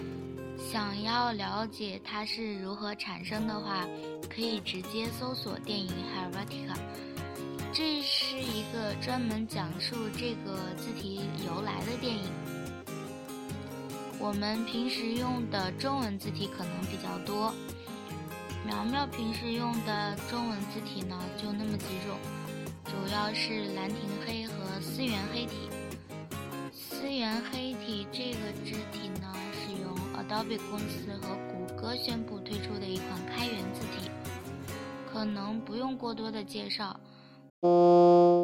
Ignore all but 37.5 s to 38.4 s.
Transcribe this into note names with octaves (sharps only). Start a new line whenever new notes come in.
F3